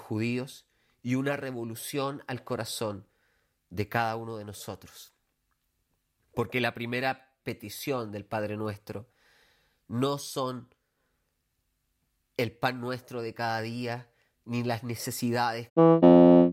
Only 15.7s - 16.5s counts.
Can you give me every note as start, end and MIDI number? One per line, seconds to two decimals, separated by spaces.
15.77 15.94 52
16.03 16.44 41